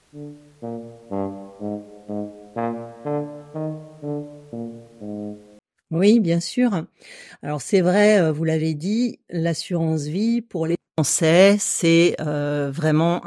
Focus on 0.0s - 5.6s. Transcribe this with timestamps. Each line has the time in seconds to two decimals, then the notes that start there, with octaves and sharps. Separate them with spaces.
0.14 D3
0.62 A#2
1.11 G2
1.60 G#2
2.08 G#2
2.57 A#2
3.05 D3
3.54 D#3
4.03 D3
4.52 A#2
5.01 G#2